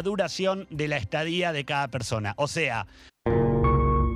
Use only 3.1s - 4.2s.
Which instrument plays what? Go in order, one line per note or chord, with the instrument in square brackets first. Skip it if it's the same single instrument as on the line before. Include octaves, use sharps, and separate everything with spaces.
[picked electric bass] F#1 A#2
[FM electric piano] C2 C#6